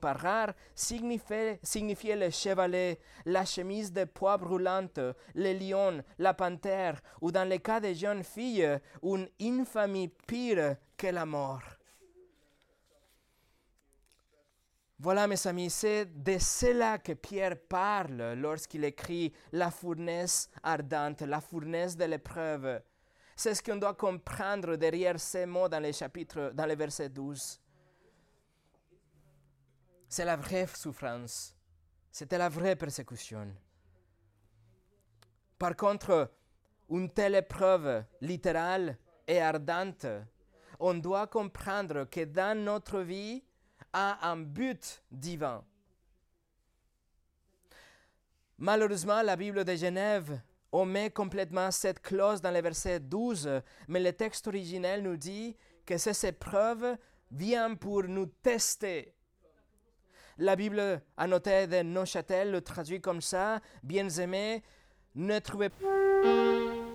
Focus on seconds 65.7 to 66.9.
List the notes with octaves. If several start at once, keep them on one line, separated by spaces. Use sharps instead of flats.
G4
A#3